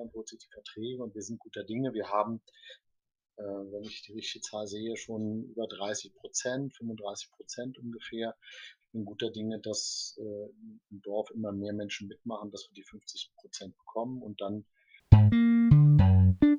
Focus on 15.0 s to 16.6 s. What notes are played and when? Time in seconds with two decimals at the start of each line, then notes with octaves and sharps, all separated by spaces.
15.12 G#2
15.32 A#3
15.71 D3
15.98 F#2
16.42 D4